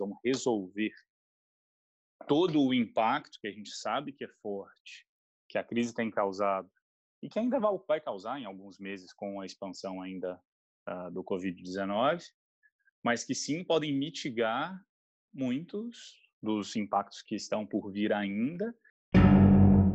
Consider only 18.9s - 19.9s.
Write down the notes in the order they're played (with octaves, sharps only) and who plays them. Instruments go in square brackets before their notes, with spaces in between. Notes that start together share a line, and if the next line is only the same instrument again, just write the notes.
[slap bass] F#1 G2 F#3